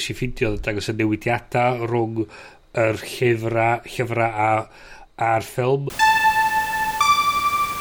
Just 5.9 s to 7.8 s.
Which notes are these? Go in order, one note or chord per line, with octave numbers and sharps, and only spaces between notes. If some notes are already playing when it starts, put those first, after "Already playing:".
A5
D6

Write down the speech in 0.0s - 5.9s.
eisiau ffindio yn dangos y newidiadau rhwng yr llyfra, llyfra a a'r ffilm